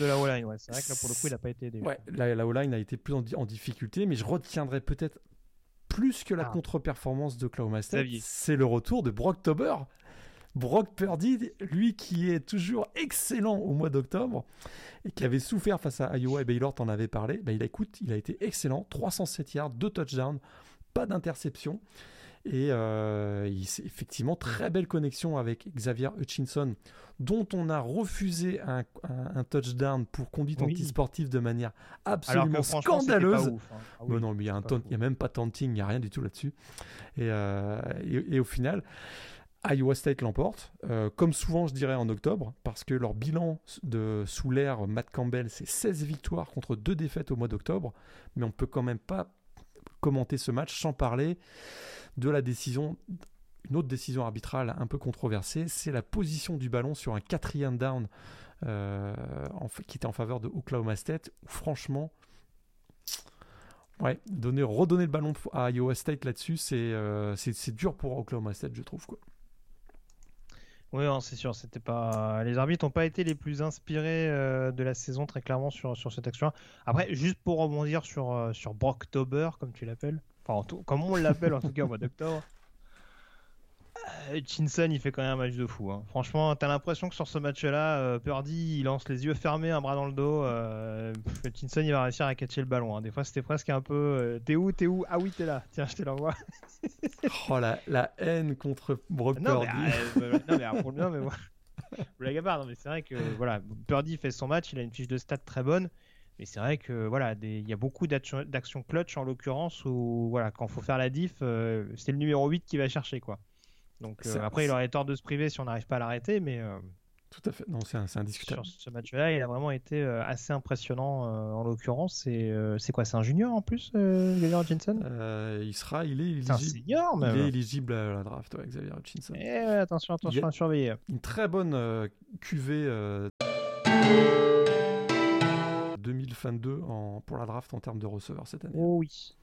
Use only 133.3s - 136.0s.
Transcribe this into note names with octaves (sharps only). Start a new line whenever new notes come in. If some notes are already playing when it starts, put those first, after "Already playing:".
D5
E3 A3 G4
D3 G#4
G3
G3 E4
E3